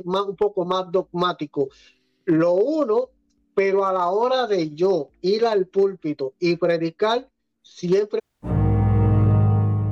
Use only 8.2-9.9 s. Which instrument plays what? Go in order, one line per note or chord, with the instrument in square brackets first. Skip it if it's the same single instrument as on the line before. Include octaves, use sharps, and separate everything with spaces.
[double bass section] B1 G#2 D#3